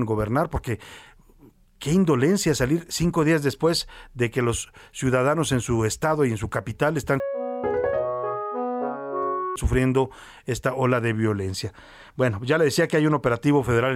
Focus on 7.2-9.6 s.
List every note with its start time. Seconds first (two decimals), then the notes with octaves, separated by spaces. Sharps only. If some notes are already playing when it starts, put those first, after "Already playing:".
Already playing: C#5
7.34 B3
7.64 C#2 G#4
7.74 B4
7.84 C#5
7.93 B2 D#5
8.23 G#4
8.53 B3
8.82 C#3
9.12 F#4